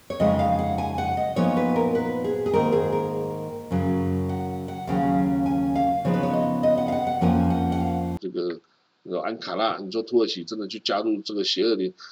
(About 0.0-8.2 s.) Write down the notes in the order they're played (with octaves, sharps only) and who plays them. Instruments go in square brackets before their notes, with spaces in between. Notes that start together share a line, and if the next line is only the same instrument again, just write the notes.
[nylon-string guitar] C#5
F2 C#3 G#3 D#4 D#5
F5
F#5
G#5
F#5
D#5
A#2 F3 B3 D#4 C#5
B4
A#4
B4
G#4
G#4
G#2 D#3 A#3 D#4 A#4
G#4
A#4
F#2 C#3 F#3
F#5
F#5
D#2 C#3 F#3 C#4 F5
G#5
F5
C#3 F3 B3 D#4 C#5
B4
C#5
D#5
D#5
F#5
F5
F#5
F#5
F2 F3 A#3 C#4 F4 G#5
F#5
F#5
F5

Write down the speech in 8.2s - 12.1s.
这个安卡拉，你说土耳其真的去加入这个邪恶联，